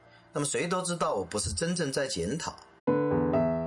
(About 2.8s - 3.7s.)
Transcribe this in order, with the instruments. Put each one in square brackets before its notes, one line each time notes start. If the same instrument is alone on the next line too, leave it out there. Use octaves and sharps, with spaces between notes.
[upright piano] D3 B4
E2
E2 E5